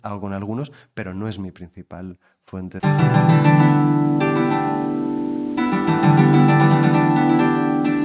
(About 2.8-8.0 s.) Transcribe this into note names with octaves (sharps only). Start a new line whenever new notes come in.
D3 G3
B2 E3
D3 G3
E3 A3
A3 D4
B3 E4
D4 G4
B3 E4
A3 D4
B3 E4
G3 B3
E3 A3
D3 G3
G3 B3
B3 E4
A3 D4
G3 B3
E3 A3
G3 B3
A3 D4
B3 E4
E4
D4 G4
A3 D4